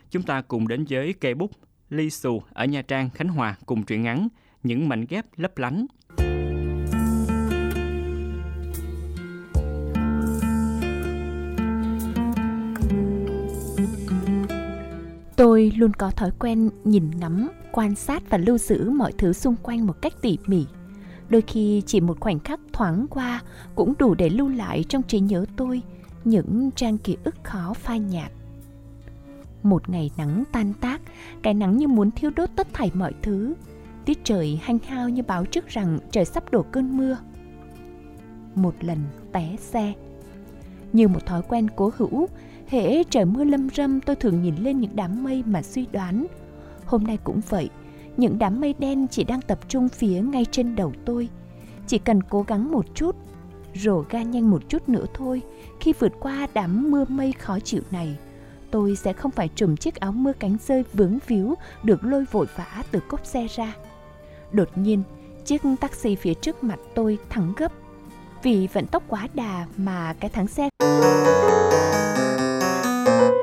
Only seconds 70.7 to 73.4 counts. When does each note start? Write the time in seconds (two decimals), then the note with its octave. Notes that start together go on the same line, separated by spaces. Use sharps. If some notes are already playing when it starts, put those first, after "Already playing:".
70.80 D3 B4
70.99 A#4
71.02 F#3 B4
71.25 F#2 B4
71.43 G#4
71.47 F#2 A4
71.71 D#3 B4
71.93 G#3
72.16 C3
72.38 C3
72.61 F#3
72.84 B3
73.06 A#2 C5
73.19 B4